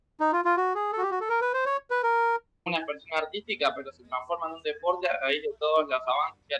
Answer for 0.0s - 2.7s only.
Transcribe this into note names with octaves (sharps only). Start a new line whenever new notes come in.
D#4
F4
F4
F#4
G#4
A4
F#4
G4
F#4
A4
A#4
B4
C5
C#5
B4
A#4